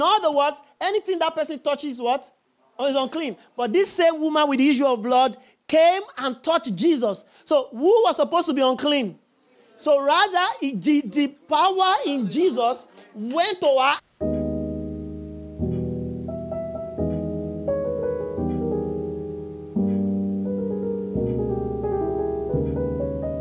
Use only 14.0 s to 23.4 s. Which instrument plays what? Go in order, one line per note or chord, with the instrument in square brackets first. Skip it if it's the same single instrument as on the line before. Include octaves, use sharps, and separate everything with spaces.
[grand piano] D#2 D#3 G#3 B3 D#5
E2 B2 G3 B3
E5
E5
E5
E2 D#3 G#3 B3 D#5
C#5
B4
A#4
B4
G#4
E2 D#3 G3 B3 G4
A#4
G#4
G2 G3 A#3
B4
A#4
G#4
A#4
C#2 B2 A#3 A#4
G#4
G4
G#4
G4
E4
G4
G#4
B4
D#2 C#3 G#3 A#4
B4
C#5
D#5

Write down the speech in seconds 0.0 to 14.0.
other words, anything that person touches, what? Oh, is unclean. But this same woman with the issue of blood came and touched Jesus. So who was supposed to be unclean? So rather, the, the power in Jesus went to her